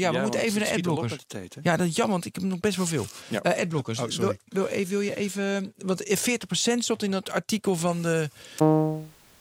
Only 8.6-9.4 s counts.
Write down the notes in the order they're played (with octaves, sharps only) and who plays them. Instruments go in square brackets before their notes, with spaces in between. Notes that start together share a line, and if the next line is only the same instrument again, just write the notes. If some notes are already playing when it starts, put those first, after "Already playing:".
Already playing: [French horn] D#3